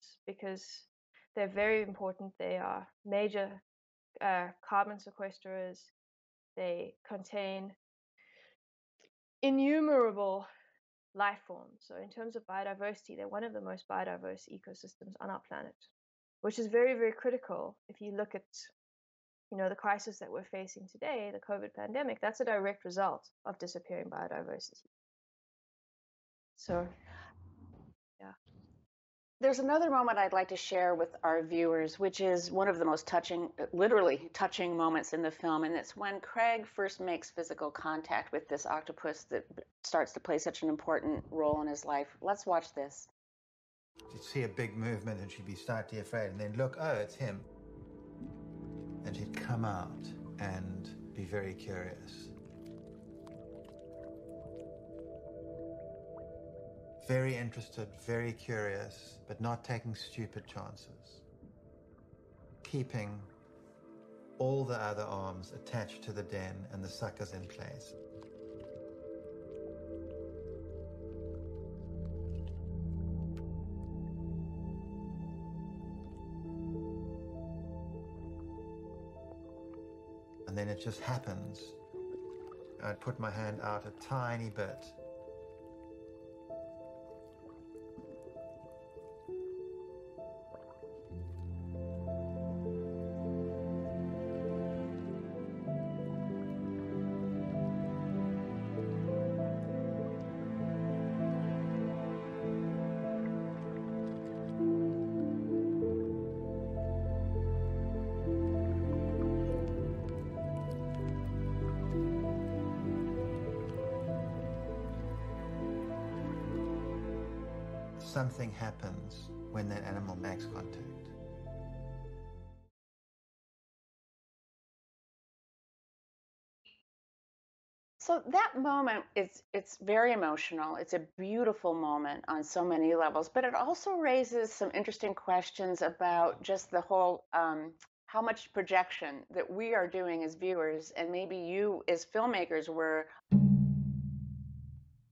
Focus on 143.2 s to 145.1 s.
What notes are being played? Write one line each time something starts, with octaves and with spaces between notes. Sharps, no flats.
D#1 C#3 G3 G#3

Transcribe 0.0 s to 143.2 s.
because they're very important. They are major uh, carbon sequesterers. They contain innumerable life forms. So, in terms of biodiversity, they're one of the most biodiverse ecosystems on our planet, which is very, very critical. If you look at, you know, the crisis that we're facing today, the COVID pandemic, that's a direct result of disappearing biodiversity. So. There's another moment I'd like to share with our viewers, which is one of the most touching, literally touching moments in the film. And it's when Craig first makes physical contact with this octopus that starts to play such an important role in his life. Let's watch this. She'd see a big movement and she'd be slightly afraid, and then look, oh, it's him. And she'd come out and be very curious. Very interested, very curious, but not taking stupid chances. Keeping all the other arms attached to the den and the suckers in place. And then it just happens. I'd put my hand out a tiny bit Something happens when that animal makes contact. So that moment is it's very emotional. It's a beautiful moment on so many levels, but it also raises some interesting questions about just the whole um, how much projection that we are doing as viewers, and maybe you as filmmakers were